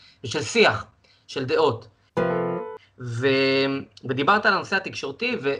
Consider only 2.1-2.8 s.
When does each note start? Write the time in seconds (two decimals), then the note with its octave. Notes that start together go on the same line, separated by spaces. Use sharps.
2.17 C3 F3 A#3 B4
2.30 A4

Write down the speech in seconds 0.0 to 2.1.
ושל שיח, של דעות.